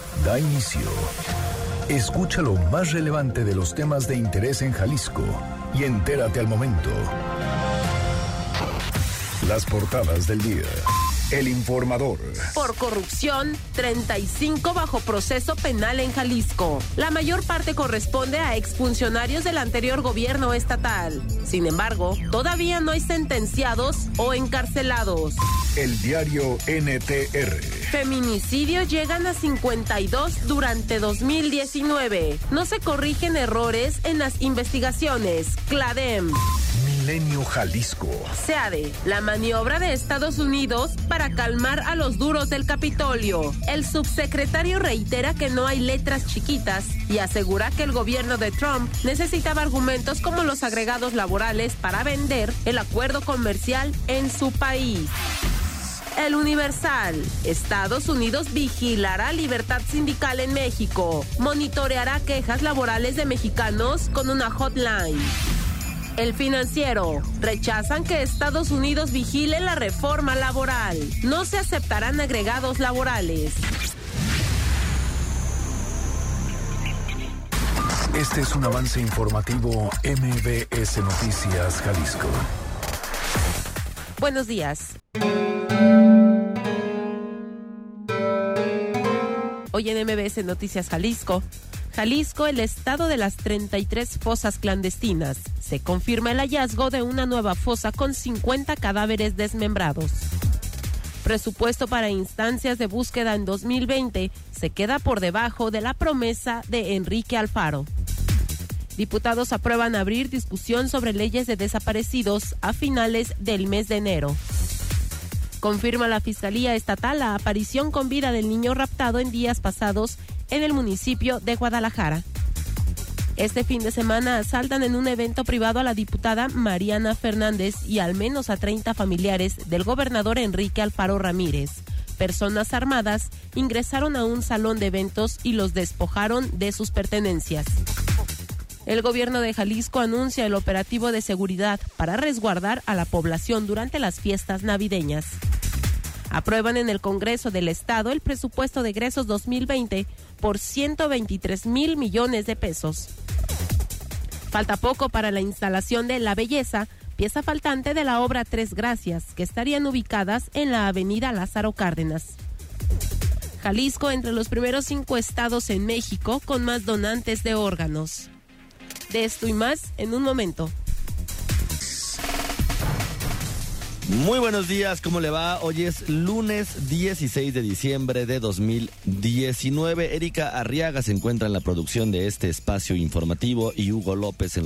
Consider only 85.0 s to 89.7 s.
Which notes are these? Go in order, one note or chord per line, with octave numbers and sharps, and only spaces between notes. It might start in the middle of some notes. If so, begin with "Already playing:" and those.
A3
F#3 G#3
G3 A3
B3
G#3 A#3
G3 A3
G#3 A#3
B3
A#3 C4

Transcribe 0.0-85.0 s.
da inicio. Escucha lo más relevante de los temas de interés en Jalisco y entérate al momento. Las portadas del día. El informador. Por corrupción, 35 bajo proceso penal en Jalisco. La mayor parte corresponde a exfuncionarios del anterior gobierno estatal. Sin embargo, todavía no hay sentenciados o encarcelados. El diario NTR. Feminicidios llegan a 52 durante 2019. No se corrigen errores en las investigaciones. CLADEM. Milenio Jalisco. SEADE, la maniobra de Estados Unidos para calmar a los duros del Capitolio. El subsecretario reitera que no hay letras chiquitas y asegura que el gobierno de Trump necesitaba argumentos como los agregados laborales para vender el acuerdo comercial en su país. El Universal. Estados Unidos vigilará libertad sindical en México. Monitoreará quejas laborales de mexicanos con una hotline. El financiero. Rechazan que Estados Unidos vigile la reforma laboral. No se aceptarán agregados laborales. Este es un avance informativo MBS Noticias Jalisco. Buenos días.